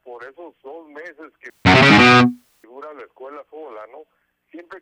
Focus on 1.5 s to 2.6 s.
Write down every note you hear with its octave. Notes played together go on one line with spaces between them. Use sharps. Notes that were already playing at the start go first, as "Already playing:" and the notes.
F#2
C3
C#3
G#2
B2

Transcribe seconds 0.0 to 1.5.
por esos dos meses que